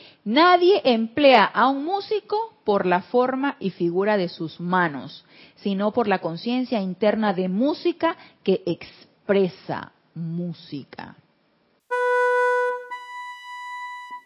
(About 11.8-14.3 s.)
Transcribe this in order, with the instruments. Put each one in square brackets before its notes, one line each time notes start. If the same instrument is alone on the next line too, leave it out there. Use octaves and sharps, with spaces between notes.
[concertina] B4
B5